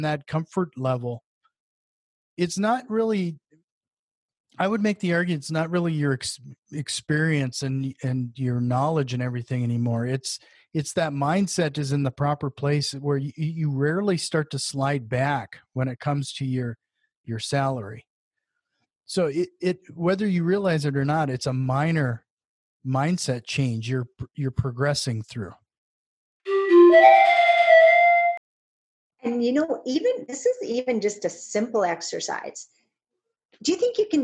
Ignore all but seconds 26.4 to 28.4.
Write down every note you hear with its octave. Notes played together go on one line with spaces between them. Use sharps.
G4
F4
E5
G5
F5
F5
F5
F5
F5
E5
F5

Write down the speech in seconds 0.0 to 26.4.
that comfort level it's not really I would make the argument it's not really your ex- experience and and your knowledge and everything anymore. It's it's that mindset is in the proper place where you, you rarely start to slide back when it comes to your your salary. So it, it whether you realize it or not, it's a minor mindset change you're you're progressing through.